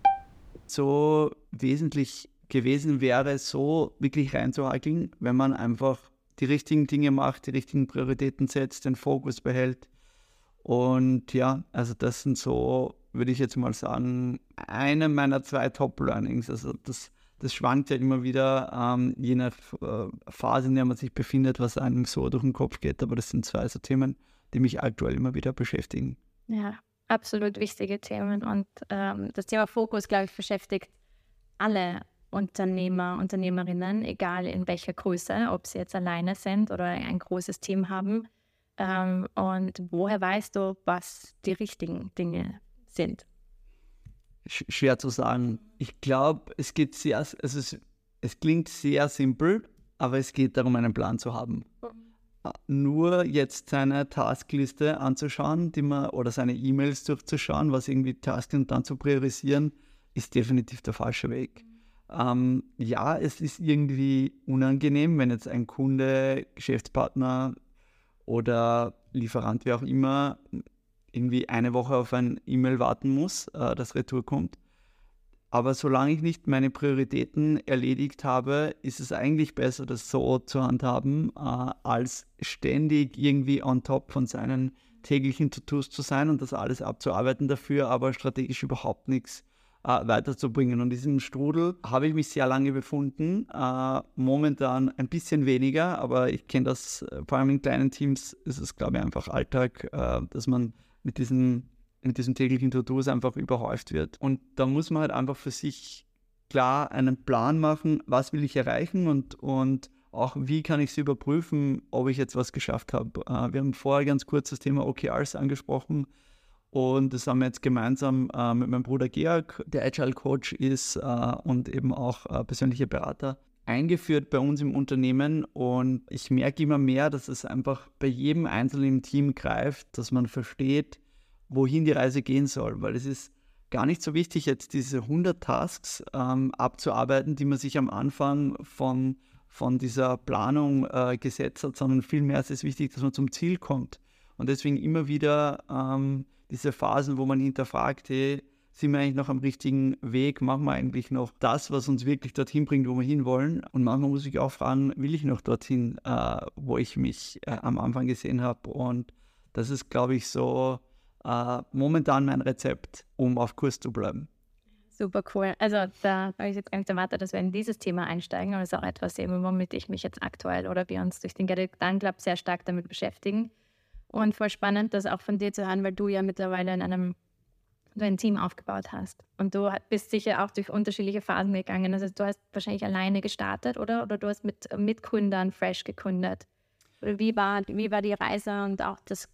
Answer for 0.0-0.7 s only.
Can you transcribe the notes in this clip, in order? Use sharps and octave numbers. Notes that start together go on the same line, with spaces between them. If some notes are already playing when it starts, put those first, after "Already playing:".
G5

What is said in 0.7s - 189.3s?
so wesentlich gewesen wäre, so wirklich reinzuhackeln, wenn man einfach die richtigen Dinge macht, die richtigen Prioritäten setzt, den Fokus behält. Und ja, also das sind so würde ich jetzt mal sagen, eine meiner zwei Top-Learnings. Also das, das schwankt ja immer wieder, ähm, je nach äh, Phase, in der man sich befindet, was einem so durch den Kopf geht. Aber das sind zwei so Themen, die mich aktuell immer wieder beschäftigen. Ja, absolut wichtige Themen. Und ähm, das Thema Fokus, glaube ich, beschäftigt alle Unternehmer, Unternehmerinnen, egal in welcher Größe, ob sie jetzt alleine sind oder ein großes Team haben. Ähm, und woher weißt du, was die richtigen Dinge sind? Schwer zu sagen. Ich glaube, es geht sehr, also es, es klingt sehr simpel, aber es geht darum, einen Plan zu haben. Mhm. Nur jetzt seine Taskliste anzuschauen, die man, oder seine E-Mails durchzuschauen, was irgendwie Tasks und dann zu priorisieren, ist definitiv der falsche Weg. Ähm, ja, es ist irgendwie unangenehm, wenn jetzt ein Kunde, Geschäftspartner oder Lieferant, wie auch immer, irgendwie eine Woche auf ein E-Mail warten muss, äh, das Retour kommt. Aber solange ich nicht meine Prioritäten erledigt habe, ist es eigentlich besser, das so zu handhaben, äh, als ständig irgendwie on top von seinen täglichen To-Dos zu sein und das alles abzuarbeiten dafür, aber strategisch überhaupt nichts äh, weiterzubringen. Und diesem Strudel habe ich mich sehr lange befunden. Äh, momentan ein bisschen weniger, aber ich kenne das, äh, vor allem in kleinen Teams ist es, glaube ich, einfach Alltag, äh, dass man mit diesen, mit diesen täglichen To-Dos einfach überhäuft wird. Und da muss man halt einfach für sich klar einen Plan machen, was will ich erreichen und, und auch wie kann ich es überprüfen, ob ich jetzt was geschafft habe. Äh, wir haben vorher ganz kurz das Thema OKRs angesprochen. Und das haben wir jetzt gemeinsam äh, mit meinem Bruder Georg, der Agile Coach ist äh, und eben auch äh, persönlicher Berater, eingeführt bei uns im Unternehmen. Und ich merke immer mehr, dass es einfach bei jedem einzelnen Team greift, dass man versteht, wohin die Reise gehen soll. Weil es ist gar nicht so wichtig, jetzt diese 100 Tasks ähm, abzuarbeiten, die man sich am Anfang von, von dieser Planung äh, gesetzt hat, sondern vielmehr ist es wichtig, dass man zum Ziel kommt. Und deswegen immer wieder ähm, diese Phasen, wo man hinterfragt, hey, sind wir eigentlich noch am richtigen Weg? Machen wir eigentlich noch das, was uns wirklich dorthin bringt, wo wir hinwollen? Und manchmal muss ich auch fragen, will ich noch dorthin, äh, wo ich mich äh, am Anfang gesehen habe? Und das ist, glaube ich, so äh, momentan mein Rezept, um auf Kurs zu bleiben. Super cool. Also da habe ich jetzt gar nicht erwartet, dass wir in dieses Thema einsteigen, aber es ist auch etwas, womit ich mich jetzt aktuell oder wir uns durch den Gedanken Club sehr stark damit beschäftigen. Und voll spannend, das auch von dir zu hören, weil du ja mittlerweile in einem du ein Team aufgebaut hast. Und du bist sicher auch durch unterschiedliche Phasen gegangen. Also du hast wahrscheinlich alleine gestartet, oder? Oder du hast mit Mitgründern fresh gegründet. wie war, wie war die Reise und auch das